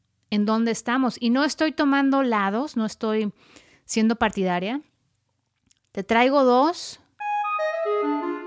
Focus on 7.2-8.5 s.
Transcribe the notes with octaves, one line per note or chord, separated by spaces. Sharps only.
G#5
D#6
D#5
E5
G#4
D4
F4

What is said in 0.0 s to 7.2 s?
en dónde estamos. Y no estoy tomando lados, no estoy siendo partidaria. Te traigo dos